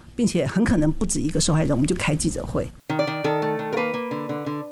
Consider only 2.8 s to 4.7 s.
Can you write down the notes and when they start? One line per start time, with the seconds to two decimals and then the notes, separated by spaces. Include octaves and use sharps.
2.89 D#3
2.99 D5
3.07 D#3
3.24 D#3 A4
3.42 A3
3.59 D#3
3.73 A#4
3.77 A#3 B4
3.94 A#3
4.11 D3
4.29 D3
4.46 D3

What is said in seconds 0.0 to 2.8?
并且很可能不止一个受害人，我们就开记者会。